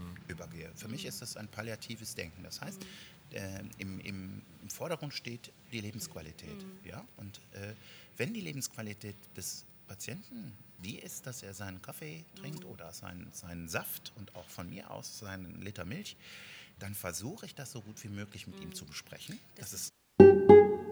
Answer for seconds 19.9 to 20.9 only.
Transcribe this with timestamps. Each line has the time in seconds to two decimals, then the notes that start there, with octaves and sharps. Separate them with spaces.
20.20 G4
20.49 G#4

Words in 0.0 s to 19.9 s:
übergehe. Für mich ist das ein palliatives Denken. Das heißt, äh, im, im, im Vordergrund steht die Lebensqualität. Ja? Und äh, wenn die Lebensqualität des Patienten die ist, dass er seinen Kaffee trinkt oder seinen, seinen Saft und auch von mir aus seinen Liter Milch, dann versuche ich das so gut wie möglich mit ihm zu besprechen, Das dass es